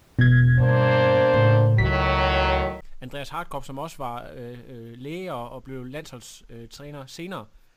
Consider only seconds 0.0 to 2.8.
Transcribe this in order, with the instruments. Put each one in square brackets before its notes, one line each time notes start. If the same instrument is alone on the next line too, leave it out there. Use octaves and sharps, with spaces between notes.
[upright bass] E1 E2 [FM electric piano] B2 G#6
[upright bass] G2 [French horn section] A#3 D4 C5
[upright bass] A2 C#3
[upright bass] C#2 [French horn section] A2 D#3 F#3 [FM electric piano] B6